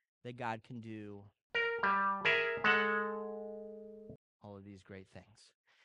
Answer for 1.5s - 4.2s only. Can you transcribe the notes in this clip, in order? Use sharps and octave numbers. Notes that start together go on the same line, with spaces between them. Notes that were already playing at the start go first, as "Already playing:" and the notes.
A#4
G3
G#4 A#4 E5
G#3 A4 F#5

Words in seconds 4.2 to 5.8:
all of these great things.